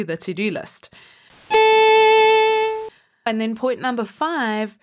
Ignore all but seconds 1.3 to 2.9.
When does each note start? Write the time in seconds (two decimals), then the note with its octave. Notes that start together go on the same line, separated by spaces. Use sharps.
1.52 A4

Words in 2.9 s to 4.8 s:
And then point number five